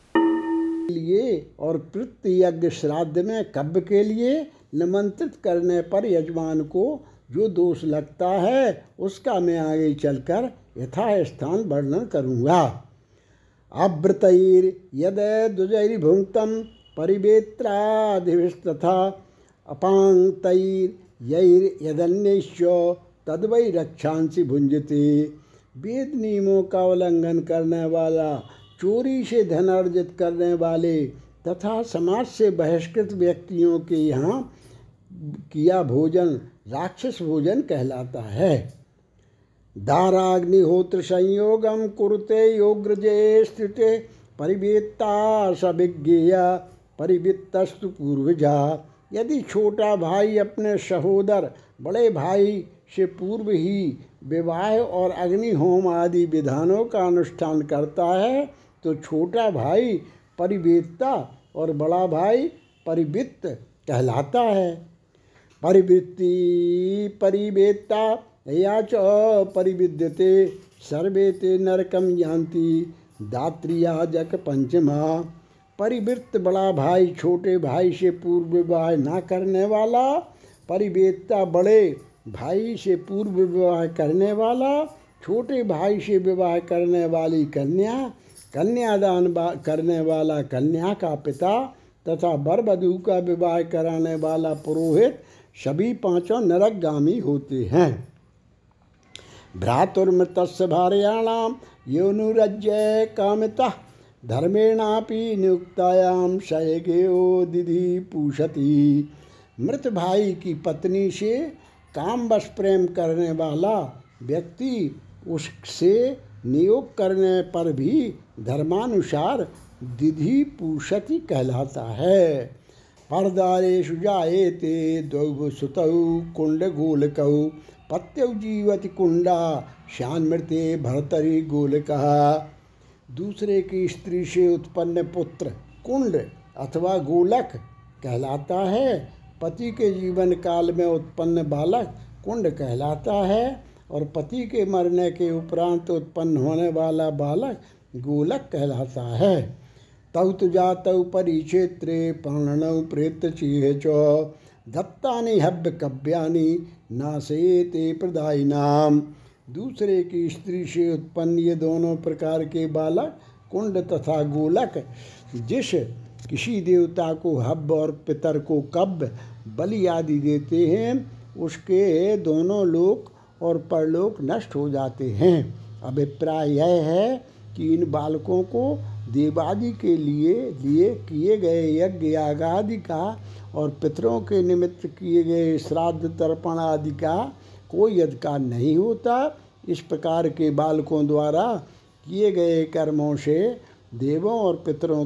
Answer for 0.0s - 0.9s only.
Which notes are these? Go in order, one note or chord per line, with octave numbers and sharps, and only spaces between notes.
E4